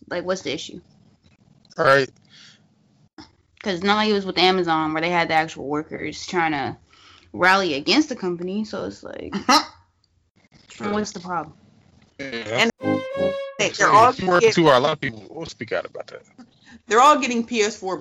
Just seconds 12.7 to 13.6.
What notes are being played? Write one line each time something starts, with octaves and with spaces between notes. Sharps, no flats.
G#2 D#3 G#3 C4 C5
F2 D3 G3 C#5